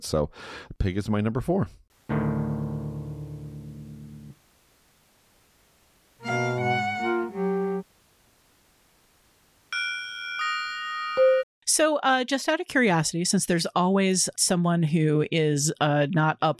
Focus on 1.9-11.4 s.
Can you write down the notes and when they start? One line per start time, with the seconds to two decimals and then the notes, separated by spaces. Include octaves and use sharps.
2.09 D2 A2 D#3
6.22 B2 A#3 F5
6.58 G#2 F#5
7.00 A#3 F4
7.32 F#3 G4
9.72 F6 F#6 D7
10.39 D#6 A#6
11.17 C5